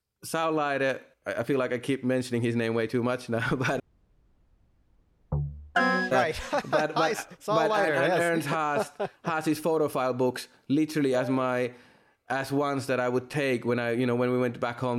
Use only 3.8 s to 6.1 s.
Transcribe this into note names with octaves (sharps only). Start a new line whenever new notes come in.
D2
F#3 B3 C4 F5 F6 G6 G#6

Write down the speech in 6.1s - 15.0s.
uh, right. but but, but Leiter, and, yes. Ernst Haas has his photo file books literally as my as ones that I would take when I you know when we went back home